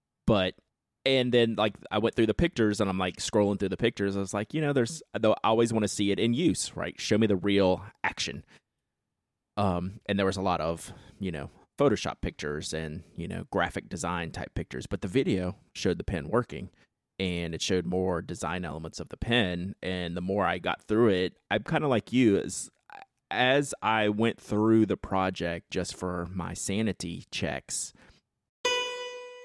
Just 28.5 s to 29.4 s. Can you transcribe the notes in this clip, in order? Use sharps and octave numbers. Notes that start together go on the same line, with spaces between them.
B4